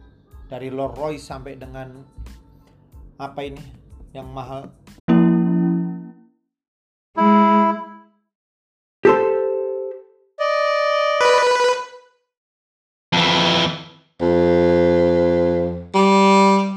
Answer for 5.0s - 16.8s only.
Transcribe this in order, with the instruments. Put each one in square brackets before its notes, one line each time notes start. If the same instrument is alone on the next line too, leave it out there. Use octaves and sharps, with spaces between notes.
[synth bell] F3 A#3 C#4 E4
[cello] G#3 [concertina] E4
[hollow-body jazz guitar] G4 A4 C5
[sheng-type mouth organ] D5 D#5
[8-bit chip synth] B4
[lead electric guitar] F2 E3
[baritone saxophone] F2
G3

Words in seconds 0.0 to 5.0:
dari Rolls Royce sampai dengan apa ini yang mahal